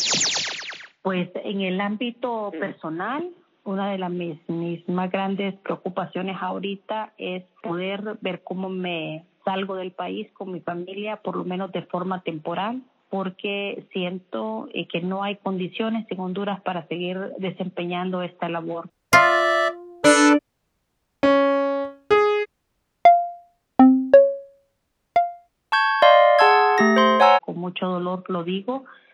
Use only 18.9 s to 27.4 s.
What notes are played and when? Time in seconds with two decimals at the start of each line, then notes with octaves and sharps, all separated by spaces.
19.13 F4 D5 E5
20.04 D4 A4 B4 A5
21.23 C#4
22.11 G#4
23.05 F5
23.79 C4
24.14 C#5
25.16 F5
25.72 A5 C#6 G6 G#6
26.02 D5 D#5 F5 C6
26.39 G#4 F#5 A5 C6 E6 G#6
26.78 A3 G4 A#6
26.96 C5 C6
27.20 C#5 F#5 G#5 A#5 E6